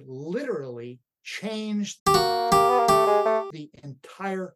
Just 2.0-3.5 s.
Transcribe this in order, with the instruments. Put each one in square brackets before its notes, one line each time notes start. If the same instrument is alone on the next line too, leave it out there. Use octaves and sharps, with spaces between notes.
[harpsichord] G4
[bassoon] A#3 [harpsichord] F#4
[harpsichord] G4
[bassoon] B3
A#3
[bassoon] A3 [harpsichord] G4
[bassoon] G#3
A3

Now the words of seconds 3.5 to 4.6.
the entire